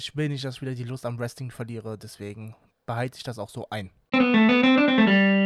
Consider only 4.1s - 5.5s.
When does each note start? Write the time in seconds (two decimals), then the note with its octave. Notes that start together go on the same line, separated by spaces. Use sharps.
4.14 C4
4.20 B3
4.34 A3
4.49 B3
4.63 C4
4.78 D4
4.88 C4
4.98 A3
5.07 G3